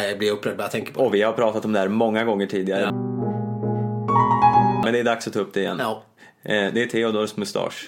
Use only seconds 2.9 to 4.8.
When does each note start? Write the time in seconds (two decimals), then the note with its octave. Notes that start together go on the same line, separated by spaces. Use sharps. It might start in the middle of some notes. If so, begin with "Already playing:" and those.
Already playing: B2 G3
3.18 A#2 G#3
3.63 A#2 G#3
4.08 B2 G#3 C#6
4.15 A#5
4.19 B5
4.31 A#5
4.42 G#5
4.53 B2 G3 G#5